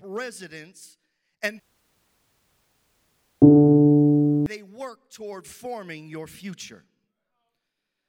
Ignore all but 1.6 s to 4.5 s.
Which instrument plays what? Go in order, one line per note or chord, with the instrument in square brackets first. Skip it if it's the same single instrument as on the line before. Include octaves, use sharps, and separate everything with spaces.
[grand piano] D3